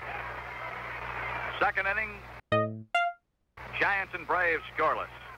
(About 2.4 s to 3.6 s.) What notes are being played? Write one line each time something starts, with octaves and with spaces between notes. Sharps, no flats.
A2 D#5
F5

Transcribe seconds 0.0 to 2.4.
Second inning,